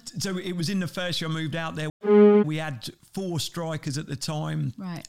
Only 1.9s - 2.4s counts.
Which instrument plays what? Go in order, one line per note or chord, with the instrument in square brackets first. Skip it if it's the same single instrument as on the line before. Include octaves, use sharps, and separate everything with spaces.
[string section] G#3